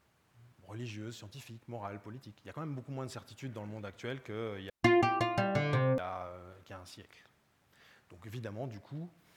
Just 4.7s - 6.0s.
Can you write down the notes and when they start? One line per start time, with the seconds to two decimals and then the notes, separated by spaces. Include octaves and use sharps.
4.84 F4
5.03 G4
5.21 F4
5.38 G3
5.55 D3
5.73 C3